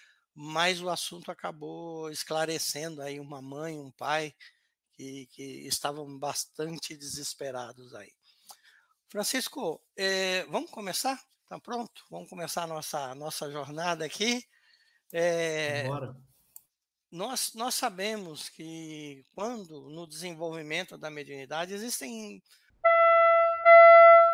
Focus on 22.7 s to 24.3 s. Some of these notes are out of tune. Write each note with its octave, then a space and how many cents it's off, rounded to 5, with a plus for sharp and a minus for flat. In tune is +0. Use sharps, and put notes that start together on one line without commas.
E5 +25
E5 +35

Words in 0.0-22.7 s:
mas o assunto acabou esclarecendo aí uma mãe, um pai, que, que estavam bastante desesperados aí. Francisco, é, vamos começar? Tá pronto? Vamos começar a nossa, nossa jornada aqui. É, Bora. Nós, nós sabemos que quando no desenvolvimento da mediunidade existem